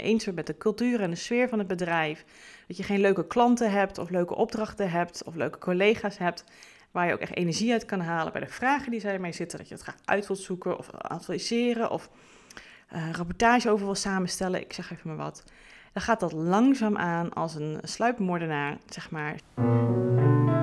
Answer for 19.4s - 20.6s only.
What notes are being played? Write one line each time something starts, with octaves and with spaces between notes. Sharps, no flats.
A#2 B3
F#3
B2
D3
E4